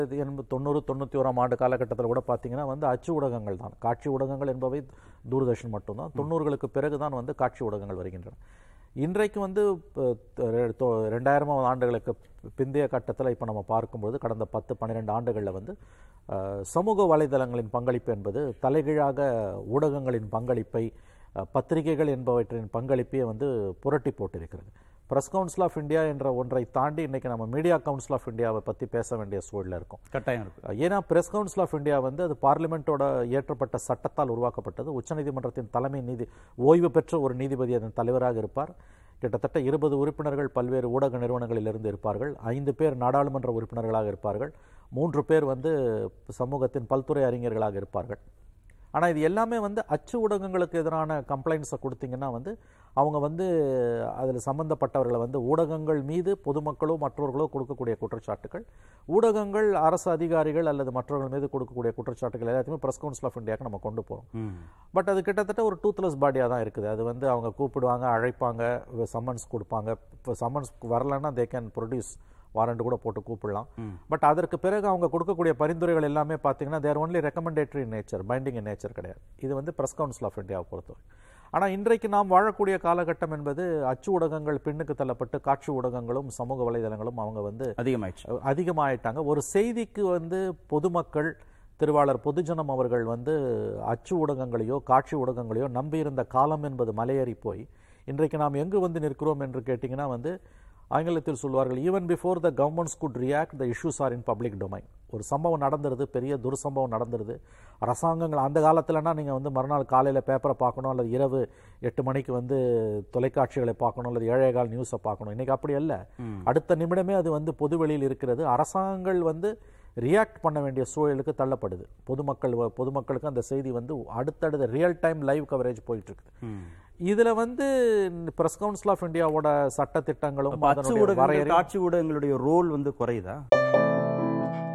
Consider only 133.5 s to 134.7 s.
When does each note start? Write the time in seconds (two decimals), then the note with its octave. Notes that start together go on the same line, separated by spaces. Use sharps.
133.52 C3 D5
133.74 E3 A3 C4 E4 D5
133.97 C3
134.18 E3 A3 C4 E4
134.41 E3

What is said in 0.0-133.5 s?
எண்பது தொண்ணூறு தொண்ணூற்றி ஓராம் ஆண்டு காலகட்டத்தில் கூட பார்த்தீங்கன்னா வந்து அச்சு ஊடகங்கள் தான். காட்சி ஊடகங்கள் என்பவை தூர்தர்ஷன் மட்டும்தான். தொண்ணூறுகளுக்கு பிறகு தான் வந்து காட்சி ஊடகங்கள் வருகின்றன. இன்றைக்கு வந்து ரெண்டாயிரமாவது ஆண்டுகளுக்கு பிந்தைய கட்டத்தில் இப்போ நம்ம பார்க்கும்போது கடந்த பத்து பன்னிரெண்டு ஆண்டுகளில் வந்து சமூக வலைதளங்களின் பங்களிப்பு என்பது தலைகீழாக ஊடகங்களின் பங்களிப்பை பத்திரிகைகள் என்பவற்றின் பங்களிப்பே வந்து புரட்டி போட்டிருக்கிறது. பிரஸ் கவுன்சில் ஆஃப் இந்தியா என்ற ஒன்றை தாண்டி இன்னைக்கு நம்ம மீடியா கவுன்சில் ஆஃப் இந்தியாவை பற்றி பேச வேண்டிய சூழலில் இருக்கும். கட்டாயம் இருக்கு ஏன்னா பிரஸ் கவுன்சில் ஆஃப் இந்தியா வந்து அது பார்லிமெண்ட்டோட இயற்றப்பட்ட சட்டத்தால் உருவாக்கப்பட்டது. உச்சநீதிமன்றத்தின் தலைமை நீதி ஓய்வு பெற்ற ஒரு நீதிபதி அதன் தலைவராக இருப்பார். கிட்டத்தட்ட இருபது உறுப்பினர்கள் பல்வேறு ஊடக நிறுவனங்களிலிருந்து இருப்பார்கள். ஐந்து பேர் நாடாளுமன்ற உறுப்பினர்களாக இருப்பார்கள். மூன்று பேர் வந்து சமூகத்தின் பல்துறை அறிஞர்களாக இருப்பார்கள். ஆனால் இது எல்லாமே வந்து அச்சு ஊடகங்களுக்கு எதிரான கம்ப்ளைண்ட்ஸை கொடுத்தீங்கன்னா வந்து அவங்க வந்து அதில் சம்பந்தப்பட்டவர்களை வந்து ஊடகங்கள் மீது பொதுமக்களோ மற்றவர்களோ கொடுக்கக்கூடிய குற்றச்சாட்டுகள். ஊடகங்கள் அரசு அதிகாரிகள் அல்லது மற்றவர்கள் மீது கொடுக்கக்கூடிய குற்றச்சாட்டுகள் எல்லாத்தையுமே பிரஸ் கவுன்சில் ஆஃப் இந்தியாவுக்கு நம்ம கொண்டு போகிறோம் பட் அது கிட்டத்தட்ட ஒரு டூத்லெஸ் பாடியாக தான் இருக்குது. அது வந்து அவங்க கூப்பிடுவாங்க அழைப்பாங்க சம்மன்ஸ் கொடுப்பாங்க. இப்போ சம்மன்ஸ் வரலைன்னா தே கேன் ப்ரொடியூஸ் வாரண்ட் கூட போட்டு கூப்பிடலாம். பட் அதற்கு பிறகு அவங்க கொடுக்கக்கூடிய பரிந்துரைகள் எல்லாமே பார்த்தீங்கன்னா they're only recommendatory nature binding nature கிடையாது. இது வந்து பிரஸ் கவுன்சில் ஆஃப் இந்தியாவை பொறுத்தவரை. ஆனால் இன்றைக்கு நாம் வாழக்கூடிய காலகட்டம் என்பது அச்சு ஊடகங்கள் பின்னுக்கு தள்ளப்பட்டு காட்சி ஊடகங்களும் சமூக வலைதளங்களும் அவங்க வந்து அதிகமாயிடுச்சு. அதிகமாயிட்டாங்க. ஒரு செய்திக்கு வந்து பொதுமக்கள் திருவாளர் பொதுஜனம் அவர்கள் வந்து அச்சு ஊடகங்களையோ காட்சி ஊடகங்களையோ நம்பியிருந்த காலம் என்பது மலையேறி போய் இன்றைக்கு நாம் எங்கு வந்து நிற்கிறோம் என்று கேட்டிங்கன்னா வந்து ஆங்கிலத்தில் சொல்வார்கள் even before the governments could react the issues are in public domain ஒரு சம்பவம் நடந்துருது பெரிய துர்சம்பவம் நடந்துருது. அரசாங்கங்கள் அந்த காலத்துலனா நீங்கள் வந்து மறுநாள் காலையில் பேப்பரை பார்க்கணும் அல்லது இரவு எட்டு மணிக்கு வந்து தொலைக்காட்சிகளை பார்க்கணும் அல்லது ஏழை கால் நியூஸை பார்க்கணும். இன்னைக்கு அப்படி அல்ல. அடுத்த நிமிடமே அது வந்து பொதுவெளியில் இருக்கிறது. அரசாங்கங்கள் வந்து ரியாக்ட் பண்ண வேண்டிய சூழலுக்கு தள்ளப்படுது. பொதுமக்கள் பொதுமக்களுக்கு அந்த செய்தி வந்து அடுத்தடுத்த ரியல் டைம் லைவ் கவரேஜ் போயிட்டு இருக்குது. இதுல வந்து பிரஸ் கவுன்சில் ஆஃப் இந்தியாவோட சட்ட திட்டங்களும் காட்சி ஊடகங்களுடைய ரோல் வந்து குறையுதா?